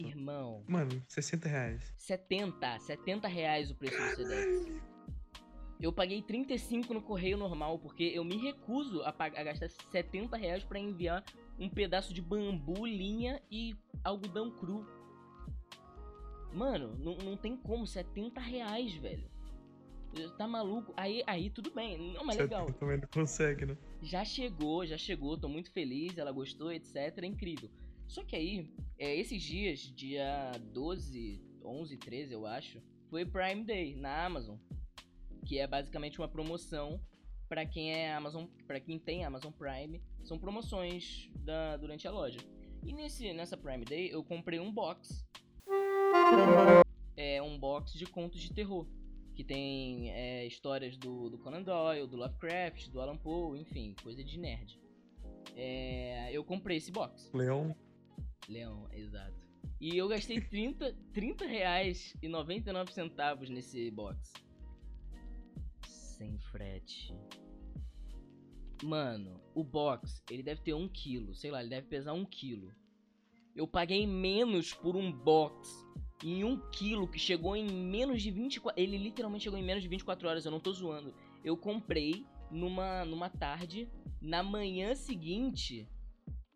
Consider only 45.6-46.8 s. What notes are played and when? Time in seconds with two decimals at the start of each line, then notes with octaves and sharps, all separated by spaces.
45.69 G4
46.13 F4
46.25 F4
46.32 A#3
46.36 G3
46.46 F3
46.57 G3
46.67 F3